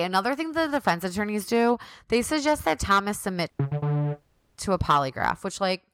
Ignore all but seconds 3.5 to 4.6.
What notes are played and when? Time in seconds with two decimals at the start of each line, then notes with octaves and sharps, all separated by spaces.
3.59 C#3
3.71 D3
3.82 D3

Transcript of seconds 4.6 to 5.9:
to a polygraph, which like